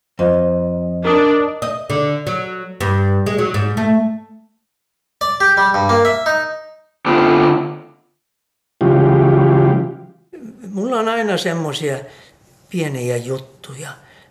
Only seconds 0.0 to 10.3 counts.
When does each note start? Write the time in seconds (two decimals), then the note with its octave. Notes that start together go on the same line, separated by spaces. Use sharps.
0.19 F2 D#5
1.05 D4 A#4 D#6
1.62 D#5
1.90 D3
2.27 F#3
2.81 G2
3.26 G#3
3.38 F#3
3.54 G#2
3.77 A3
5.21 D5
5.40 G4
5.57 G3
5.74 G2
5.89 A#3
6.05 E5
6.26 D#4
7.06 D3 A3 B3 C4 F4 G#4
8.81 C#3 E3 F#3 G#3 F4 G4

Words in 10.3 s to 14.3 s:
mulla on aina semmoisia pieniä juttuja.